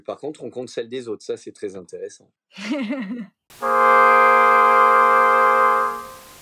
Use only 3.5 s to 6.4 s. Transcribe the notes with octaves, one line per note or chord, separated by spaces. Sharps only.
A#3 G#4 C5